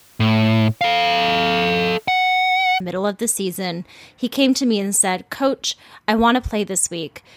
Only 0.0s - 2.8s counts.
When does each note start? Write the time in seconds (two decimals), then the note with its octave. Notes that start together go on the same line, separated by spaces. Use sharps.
0.20 A2
0.81 A4 F5
2.08 F#5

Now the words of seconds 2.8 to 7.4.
middle of the season, he came to me and said, Coach, I want to play this week.